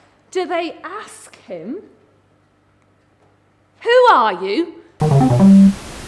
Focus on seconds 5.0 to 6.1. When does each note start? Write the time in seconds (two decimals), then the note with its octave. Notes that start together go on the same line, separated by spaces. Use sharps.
5.01 D#3
5.11 C#3
5.21 C4
5.30 B2
5.40 G3